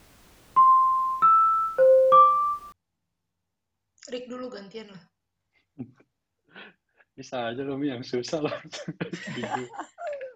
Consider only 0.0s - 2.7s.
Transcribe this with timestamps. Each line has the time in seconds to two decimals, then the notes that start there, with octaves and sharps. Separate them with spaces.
0.56 C6
1.22 E6
1.78 C5
2.12 D6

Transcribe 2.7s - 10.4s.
Rick dulu gantian lah. Bisa aja loh yang susah lah.